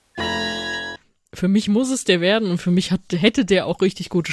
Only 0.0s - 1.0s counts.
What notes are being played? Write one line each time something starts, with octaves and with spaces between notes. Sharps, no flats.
F1 A#5 B5 G#6 A#6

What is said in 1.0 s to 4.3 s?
für mich muss es der werden und für mich hat, hätte der auch richtig gute